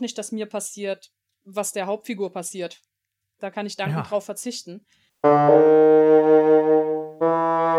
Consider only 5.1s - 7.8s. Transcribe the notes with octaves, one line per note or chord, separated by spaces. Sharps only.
D3
D#3
E3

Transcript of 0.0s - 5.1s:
nicht, dass mir passiert, was der Hauptfigur passiert. Da kann ich dankend ja. drauf verzichten.